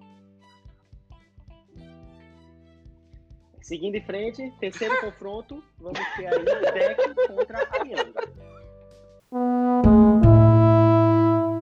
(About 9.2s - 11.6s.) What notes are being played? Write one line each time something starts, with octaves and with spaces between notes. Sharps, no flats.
B3
G#3 A3
A2 E4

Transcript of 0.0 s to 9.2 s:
Seguindo em frente, terceiro confronto, vamos ter aí o Deck contra a Yanga.